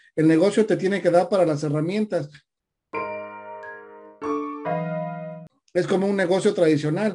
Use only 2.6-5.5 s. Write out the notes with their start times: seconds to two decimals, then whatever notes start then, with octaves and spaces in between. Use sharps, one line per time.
2.93 G#2 A#4 D#5 C6 D7
3.63 G#6
4.22 D4 A4 C#6 D6
4.65 E3 F#3 B4 D#5 F5